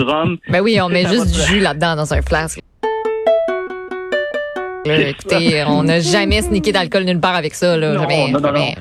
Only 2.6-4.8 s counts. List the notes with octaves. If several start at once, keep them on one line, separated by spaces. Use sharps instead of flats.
A4
A4
E5
F#4
F#4
F#4
D5
D5
F#4